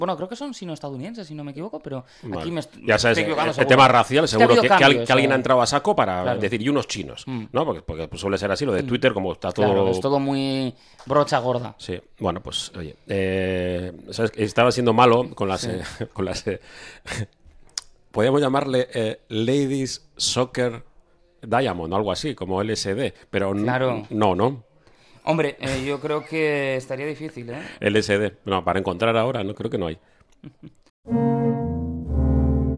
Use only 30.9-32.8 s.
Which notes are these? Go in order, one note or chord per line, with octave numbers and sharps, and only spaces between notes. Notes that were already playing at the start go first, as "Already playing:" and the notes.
C#3 A#3
E2
D2 C3